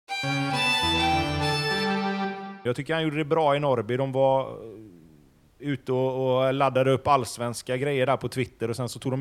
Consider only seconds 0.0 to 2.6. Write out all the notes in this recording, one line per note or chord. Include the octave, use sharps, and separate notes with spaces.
G5
C#3
B3 A5
E2
G5
D3
A4 A5
G3